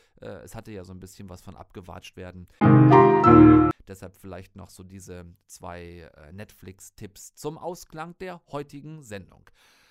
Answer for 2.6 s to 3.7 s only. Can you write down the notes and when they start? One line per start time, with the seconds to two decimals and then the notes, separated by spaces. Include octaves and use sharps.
2.61 C3 D#3 G#3
2.90 F4 G4 A#5 C6
3.24 D#2 A#2 E6